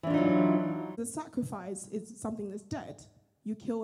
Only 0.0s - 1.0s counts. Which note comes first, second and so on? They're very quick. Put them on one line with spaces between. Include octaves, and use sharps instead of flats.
E3 D4 F4 D#4 F#3